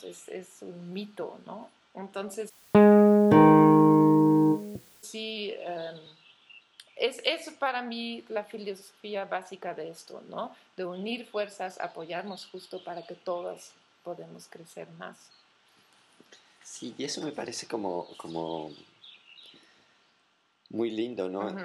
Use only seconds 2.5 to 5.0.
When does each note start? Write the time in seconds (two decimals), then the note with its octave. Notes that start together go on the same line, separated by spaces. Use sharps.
2.75 G#3
3.31 D#3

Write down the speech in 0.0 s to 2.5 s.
Es, un mito, ¿no? Entonces,